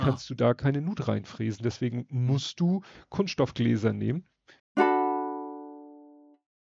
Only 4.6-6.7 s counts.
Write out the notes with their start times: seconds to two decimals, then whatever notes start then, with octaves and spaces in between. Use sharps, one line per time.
4.77 D4 F#4 A4 B5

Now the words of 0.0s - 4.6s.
kannst du da keine Nut reinfräsen. Deswegen musst du Kunststoffgläser nehmen,